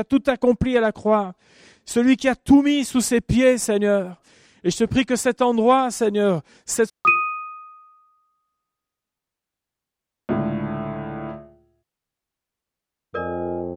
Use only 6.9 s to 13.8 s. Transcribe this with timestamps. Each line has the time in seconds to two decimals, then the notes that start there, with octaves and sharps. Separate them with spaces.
7.05 D#6 D#7
10.29 C#2 A2 D3
13.14 F2 F4 A4 A#4 D5 D#5 G#5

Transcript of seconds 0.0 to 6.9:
tout accompli à la croix, celui qui a tout mis sous ses pieds, Seigneur. Et je te prie que cet endroit, Seigneur, cette